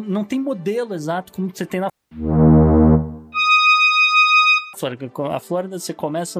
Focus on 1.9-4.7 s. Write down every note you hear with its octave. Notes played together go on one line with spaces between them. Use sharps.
D#2
D#6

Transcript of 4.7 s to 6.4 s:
Flórida. A Flórida, você começa